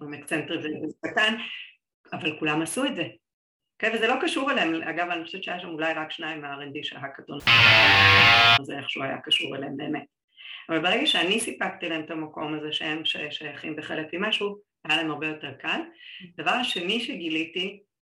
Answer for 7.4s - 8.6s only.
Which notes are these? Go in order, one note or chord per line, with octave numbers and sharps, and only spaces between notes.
A#2
A#2
A2
G2
A#2